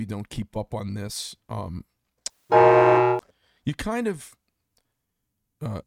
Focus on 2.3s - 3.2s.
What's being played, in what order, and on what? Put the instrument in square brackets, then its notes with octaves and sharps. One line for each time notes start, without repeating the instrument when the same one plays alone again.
[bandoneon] G#2 D#4 F4 [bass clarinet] B2 [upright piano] A#4 G#5